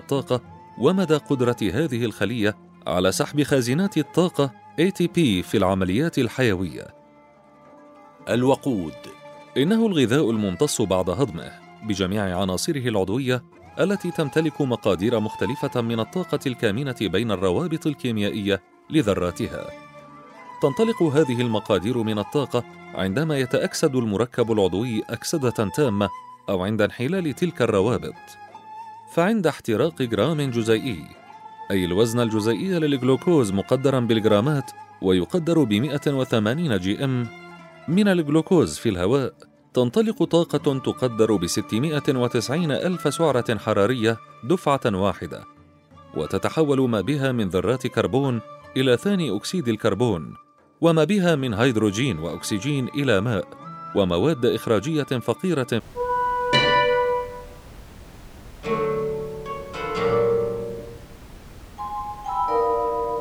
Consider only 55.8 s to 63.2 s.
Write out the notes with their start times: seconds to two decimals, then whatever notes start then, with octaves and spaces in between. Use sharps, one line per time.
55.98 B4
56.53 D5 B5
58.63 D3 F#3 A3
59.46 C#5
59.73 F4 A4 B4 C5 F#5
59.95 A#2 F#3 G3 D4 A4 F5
61.78 G#5 C6
62.25 G5 G#5 B5 E6
62.48 D#4 A#4 B4 D5 F5 B5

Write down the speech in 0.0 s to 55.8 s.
الطاقة ومدى قدرة هذه الخلية على سحب خازنات الطاقة ATP في العمليات الحيوية. الوقود إنه الغذاء الممتص بعد هضمه بجميع عناصره العضوية التي تمتلك مقادير مختلفة من الطاقة الكامنة بين الروابط الكيميائية لذراتها. تنطلق هذه المقادير من الطاقة عندما يتأكسد المركب العضوي أكسدة تامة أو عند انحلال تلك الروابط. فعند احتراق جرام جزيئي أي الوزن الجزيئي للجلوكوز مقدرا بالجرامات ويقدر ب 180 gm من الجلوكوز في الهواء تنطلق طاقة تقدر ب 690 ألف سعرة حرارية دفعة واحدة وتتحول ما بها من ذرات كربون إلى ثاني أكسيد الكربون وما بها من هيدروجين وأكسجين إلى ماء ومواد إخراجية فقيرة